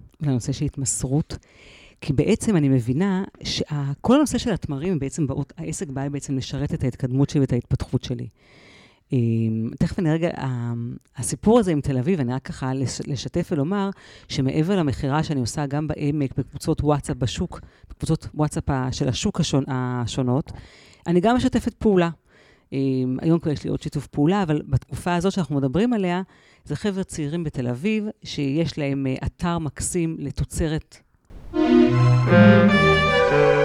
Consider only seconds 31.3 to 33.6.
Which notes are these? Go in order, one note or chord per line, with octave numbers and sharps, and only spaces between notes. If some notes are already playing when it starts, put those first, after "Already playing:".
B3 D#4 F4
B2 C6 E6
A2 F3 G3 G#3
D#2 G4 D5 A6
B4 C#5 G5
D3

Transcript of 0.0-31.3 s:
לנושא של התמסרות, כי בעצם אני מבינה שכל הנושא של התמרים, בעצם באות, העסק בא בעצם לשרת את ההתקדמות שלי ואת ההתפתחות שלי. אה, תכף אני רגע, הסיפור הזה עם תל אביב, אני רק ככה לש- לשתף ולומר, שמעבר למכירה שאני עושה גם בעמק, בקבוצות וואטסאפ בשוק, בקבוצות וואטסאפ של השוק השון, השונות, אני גם משתפת פעולה. אה, היום כבר יש לי עוד שיתוף פעולה, אבל בתקופה הזאת שאנחנו מדברים עליה, זה חבר'ה צעירים בתל אביב, שיש להם אה, אתר מקסים לתוצרת